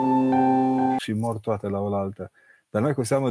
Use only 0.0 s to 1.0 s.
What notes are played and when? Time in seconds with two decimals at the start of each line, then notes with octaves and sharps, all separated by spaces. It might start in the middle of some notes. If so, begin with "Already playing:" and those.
Already playing: C3 A5
0.32 G5
0.78 G5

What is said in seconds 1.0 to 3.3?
și mor toate la oaltă. Dar mai cu seamă